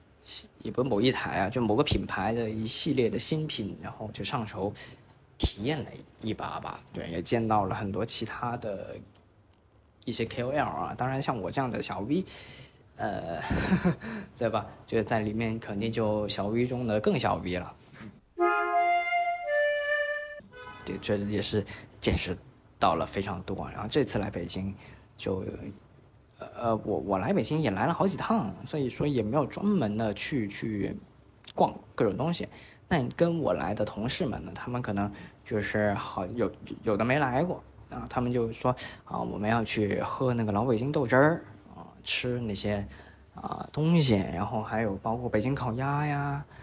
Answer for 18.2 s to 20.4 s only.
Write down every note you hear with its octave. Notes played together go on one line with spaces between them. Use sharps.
F4 G#4
F5
D5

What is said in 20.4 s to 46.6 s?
对，这也是见识到了非常多。然后这次来北京，就呃，我我来北京也来了好几趟，所以说也没有专门的去去逛各种东西。那你跟我来的同事们呢，他们可能就是好有有的没来过啊，他们就说啊，我们要去喝那个老北京豆汁儿啊，吃那些。啊，东西，然后还有包括北京烤鸭呀，